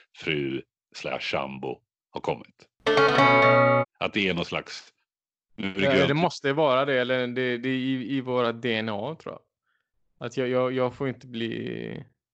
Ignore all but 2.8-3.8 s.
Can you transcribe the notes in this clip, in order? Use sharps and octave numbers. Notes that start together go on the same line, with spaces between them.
A3 D4
C#4
B3
B2 C#4
B2